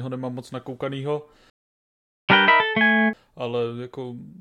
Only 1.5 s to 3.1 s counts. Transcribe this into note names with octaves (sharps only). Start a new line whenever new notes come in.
G3 D4 A#4 B4 G5
D#4 A#4 E5 B5
A4
A3 G#5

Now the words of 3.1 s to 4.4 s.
ale jako,